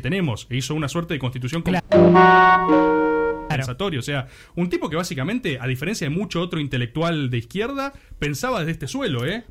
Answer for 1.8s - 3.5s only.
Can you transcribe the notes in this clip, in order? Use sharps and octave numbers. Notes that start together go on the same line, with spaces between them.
G2 F3 G3 F4 D#5
F#4 F#5 A#5 C#6
D#4 A#4 C#5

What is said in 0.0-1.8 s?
tenemos. E hizo una suerte de constitución Claro.